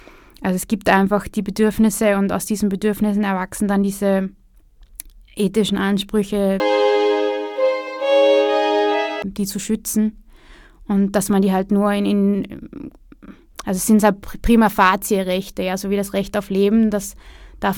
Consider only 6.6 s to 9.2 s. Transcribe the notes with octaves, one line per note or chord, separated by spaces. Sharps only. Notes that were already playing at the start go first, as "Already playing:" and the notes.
Already playing: D#4 G#4 C5
C5
D#4 G#4 C#5
D#5
E5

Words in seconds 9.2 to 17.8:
die zu schützen. Und dass man die halt nur in, in also es sind halt prima facie Rechte, ja, so wie das Recht auf Leben, das darf